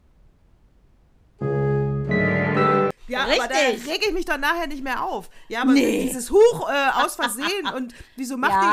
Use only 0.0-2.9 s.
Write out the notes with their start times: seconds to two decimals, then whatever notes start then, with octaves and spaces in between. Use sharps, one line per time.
1.41 C#2 G#4
2.07 G#2 D3 D#3 F#3 G#3 A3 B6
2.56 G3 G4 B4 E6